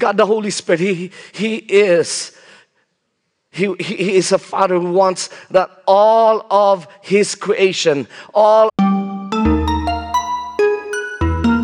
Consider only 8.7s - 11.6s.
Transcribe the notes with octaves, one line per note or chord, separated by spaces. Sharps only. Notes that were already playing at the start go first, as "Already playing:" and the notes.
G3
A3
D#2
A#5
F5
B5
G#4
F#6
E2
A#3